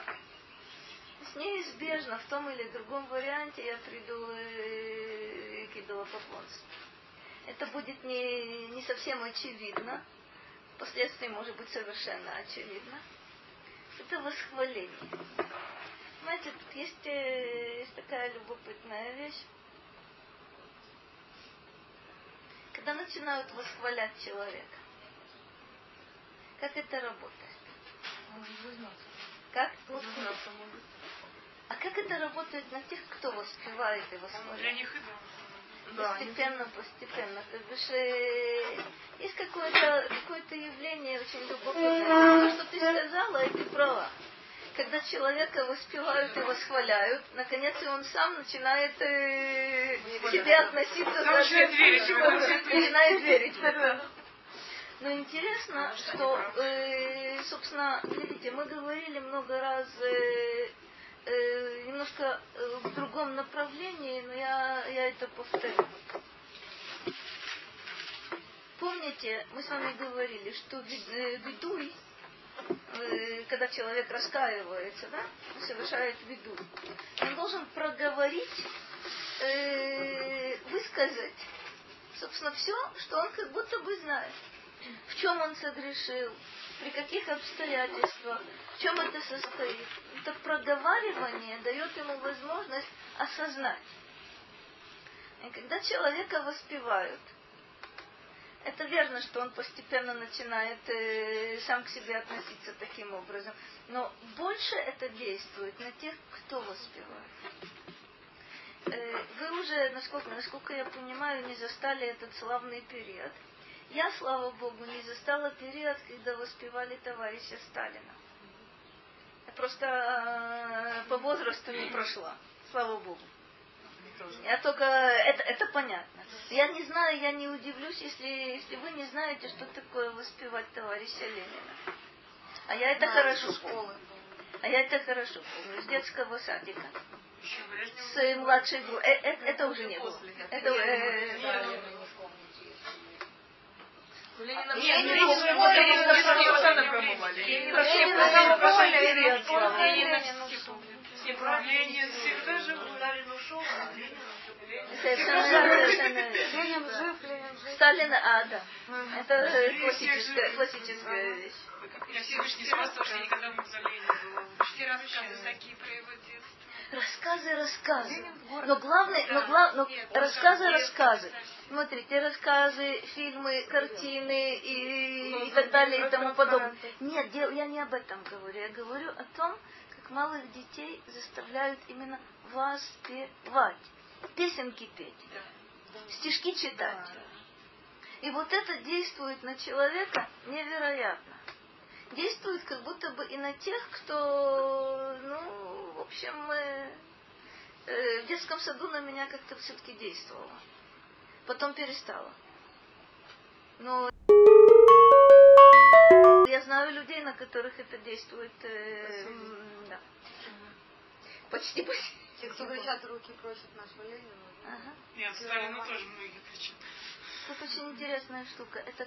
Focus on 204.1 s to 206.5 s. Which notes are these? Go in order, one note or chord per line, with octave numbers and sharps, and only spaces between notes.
G#4
A4
A#4
C#6
C#5
C#5
C#6
B6
E5
F#4
D6